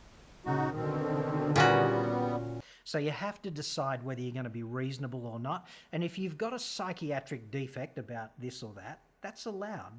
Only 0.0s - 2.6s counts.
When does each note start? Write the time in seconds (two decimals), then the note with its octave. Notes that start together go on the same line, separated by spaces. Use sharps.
0.46 A#2 C#3 D#4 F#4
0.76 B2 D3 D#3 C4
1.56 A#2 G3 B3 C#4 F#4